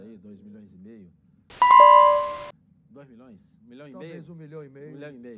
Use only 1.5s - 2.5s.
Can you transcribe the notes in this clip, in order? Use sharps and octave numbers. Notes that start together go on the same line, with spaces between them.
B5
C6
D5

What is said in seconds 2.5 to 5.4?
2 milhões? Um milhão e Talvez meio? um milhão e meio. Um milhão e meio.